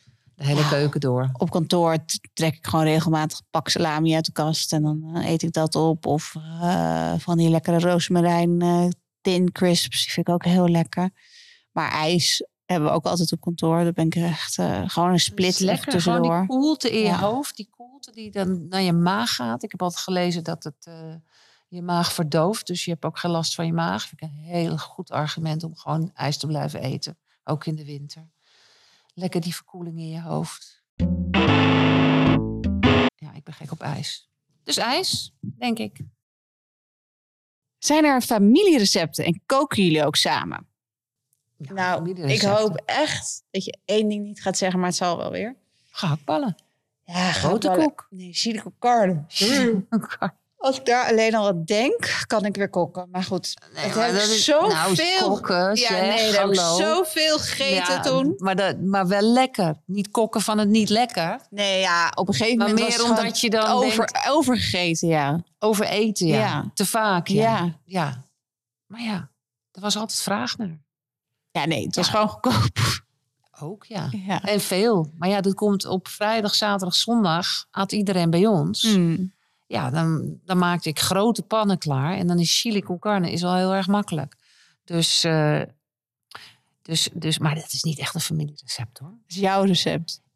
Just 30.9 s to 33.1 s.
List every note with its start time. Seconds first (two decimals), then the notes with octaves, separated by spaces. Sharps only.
30.99 E2 F3 F#3
31.35 G3 E4 A#4
31.47 G#2 D#3 C4 A4
32.26 A1 A2
32.64 E2 G3
32.84 F2 G#2 C#3 B3 C4 G#4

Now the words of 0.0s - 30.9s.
De hele Ja. keuken door. Op kantoor trek ik gewoon regelmatig pak salami uit de kast. En dan eh, eet ik dat op. Of eh, van die lekkere rozemarijn eh tin crisps. Die vind ik ook heel lekker. Maar ijs hebben we ook altijd op kantoor. Daar ben ik echt eh, gewoon een split lekker. Gewoon tussendoor. die koelte in je Ja. hoofd. Die koelte die dan naar je maag gaat. Ik heb altijd gelezen dat het eh, je maag verdooft. Dus je hebt ook geen last van je maag. Vind ik een heel goed argument om gewoon ijs te blijven eten. Ook in de winter. Lekker die verkoeling in je hoofd.